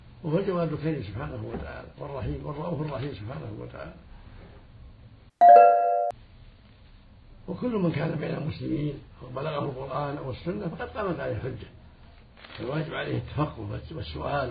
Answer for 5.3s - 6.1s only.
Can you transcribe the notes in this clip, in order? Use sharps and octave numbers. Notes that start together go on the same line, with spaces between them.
F5
D5
B4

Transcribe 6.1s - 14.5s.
وكل من كان بين المسلمين وبلغه القرآن أو السنة فقد قامت عليه حجة. الواجب عليه التفقه والسؤال